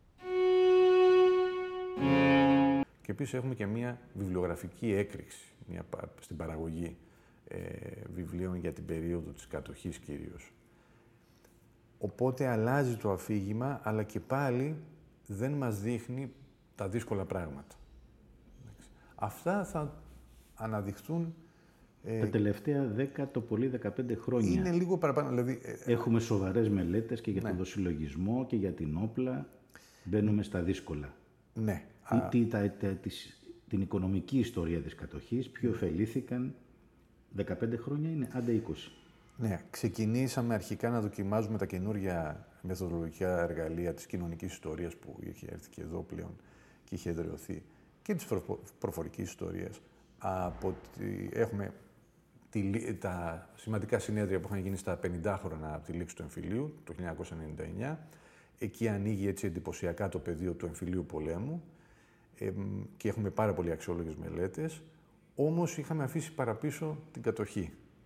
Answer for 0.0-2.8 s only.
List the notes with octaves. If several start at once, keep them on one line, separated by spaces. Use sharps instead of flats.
F#4
F2 C#3 C#4